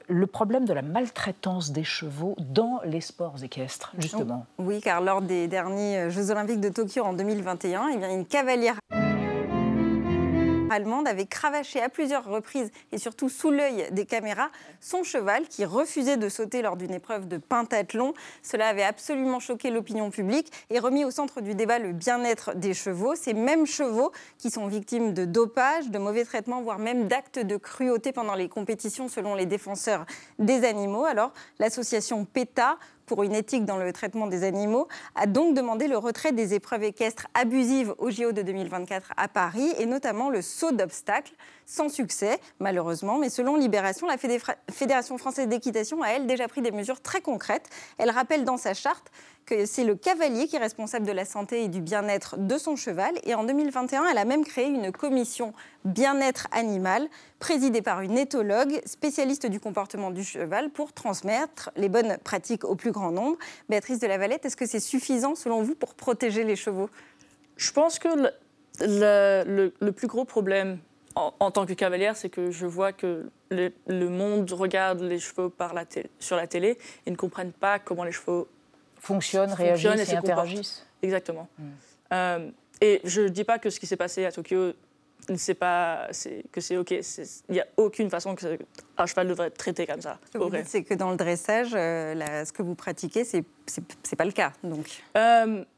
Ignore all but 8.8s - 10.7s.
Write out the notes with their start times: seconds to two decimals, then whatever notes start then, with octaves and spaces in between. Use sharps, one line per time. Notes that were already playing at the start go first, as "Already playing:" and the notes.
8.92 F2 D3 G#3 B3 D4 E5
9.21 G#4
9.47 D2 C3 F3 A3 F4
9.76 E4
10.04 F2 C3 E3 F4
10.33 E4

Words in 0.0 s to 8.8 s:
le problème de la maltraitance des chevaux dans les sports équestres, justement. Oui, car lors des derniers euh, Jeux Olympiques de Tokyo en 2021, eh bien, une cavalière